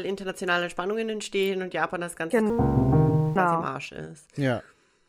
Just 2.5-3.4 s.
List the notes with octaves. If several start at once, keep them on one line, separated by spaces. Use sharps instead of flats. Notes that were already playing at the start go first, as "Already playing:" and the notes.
Already playing: A#3
C#2
C3
D#3
D#3